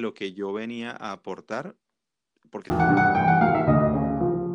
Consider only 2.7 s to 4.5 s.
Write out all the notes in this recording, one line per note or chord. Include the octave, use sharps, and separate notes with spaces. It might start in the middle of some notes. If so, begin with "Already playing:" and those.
Already playing: G#1 E2
F#5
G2
F#5
E3 G5
F#5
G#1 F5
E5
D2 D#5
C#3
F3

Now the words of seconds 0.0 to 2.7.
lo que yo venía a aportar, porque